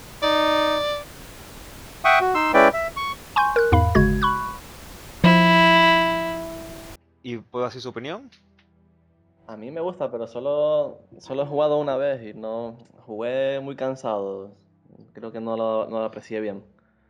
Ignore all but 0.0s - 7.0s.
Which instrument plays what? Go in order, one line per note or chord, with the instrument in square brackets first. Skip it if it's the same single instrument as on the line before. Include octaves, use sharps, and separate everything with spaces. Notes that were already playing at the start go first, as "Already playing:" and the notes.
[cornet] D#4 [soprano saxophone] D5
[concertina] E5 F#5 G5 C#6 D#6
F#4
D#4 C6 E6
G#3 C#4 E4 B4 D5 G5
E5
C#6
[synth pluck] G#5 C6 C#6 G6
A#4 F#6
E2 G#2 F5 B5
G1 C#3 G#3 F#4 G#6
B5 C#6 F#6
[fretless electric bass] F3 [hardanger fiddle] E4